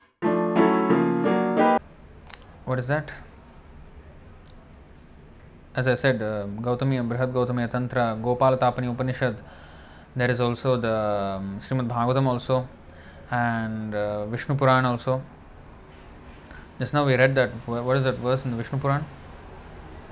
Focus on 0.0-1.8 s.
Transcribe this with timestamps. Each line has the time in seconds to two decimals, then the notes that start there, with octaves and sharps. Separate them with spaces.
0.22 F3 A3 D4
0.56 F#3 A3 C#4 E4 A4
0.89 C#3 F3 A#3
1.23 F#3 A#3 D4
1.57 A#3 D#4 G4 B4